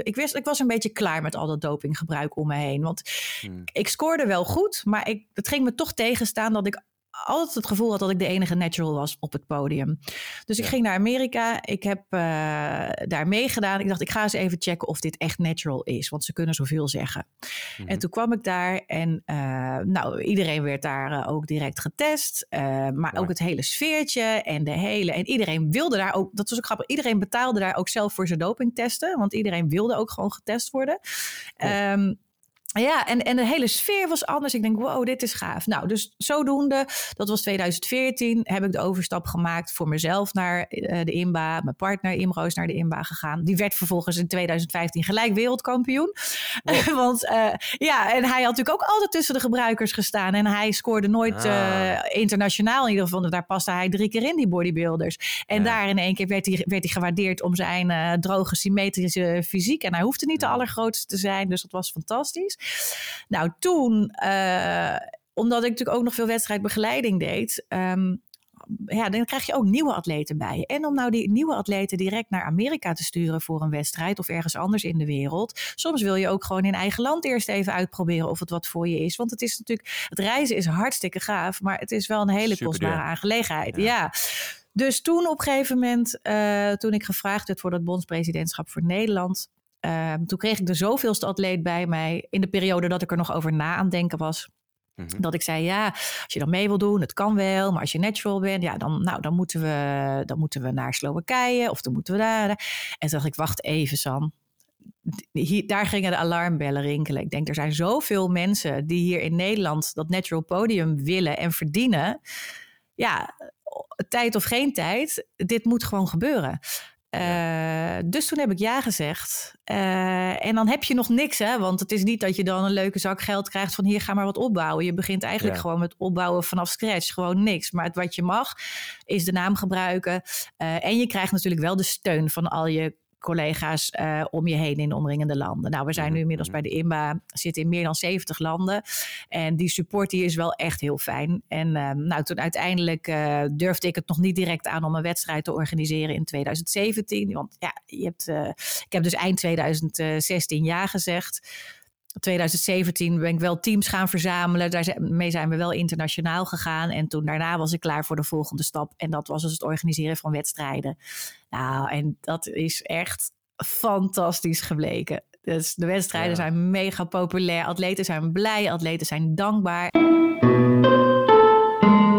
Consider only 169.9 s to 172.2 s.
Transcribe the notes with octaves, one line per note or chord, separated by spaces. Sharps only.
E4
B2
C5
A4
G#3